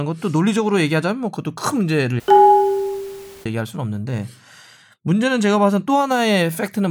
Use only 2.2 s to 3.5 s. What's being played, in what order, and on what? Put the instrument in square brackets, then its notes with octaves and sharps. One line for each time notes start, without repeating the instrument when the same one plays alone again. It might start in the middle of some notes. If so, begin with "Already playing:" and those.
[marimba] G4 G#5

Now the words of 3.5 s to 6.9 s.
얘기할 수는 없는데 문제는 제가 봐선 또 하나의 팩트는